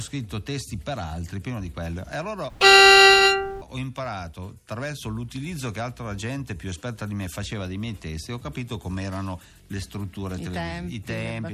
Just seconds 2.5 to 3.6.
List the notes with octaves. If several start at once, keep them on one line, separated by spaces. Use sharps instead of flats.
G4 F6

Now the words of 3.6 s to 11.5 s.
ho imparato attraverso l'utilizzo che altra gente più esperta di me faceva dei miei testi, ho capito come erano le strutture I televisive, tempi,